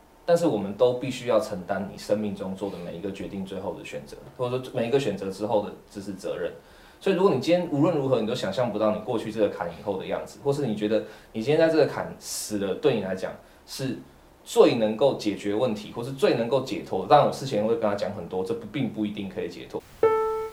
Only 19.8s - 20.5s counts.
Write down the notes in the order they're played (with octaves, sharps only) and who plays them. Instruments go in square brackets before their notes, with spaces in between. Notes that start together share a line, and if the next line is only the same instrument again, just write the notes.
[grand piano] A4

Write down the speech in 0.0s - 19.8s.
但是我们都必须要承担你生命中做的每一个决定最后的选择，或者说每一个选择之后的这是责任。所以，如果你今天无论如何你都想象不到你过去这个坎以后的样子，或是你觉得你今天在这个坎死了，对你来讲是最能够解决问题，或是最能够解脱。当然，我事前会跟他讲很多，这不并不一定可以解脱。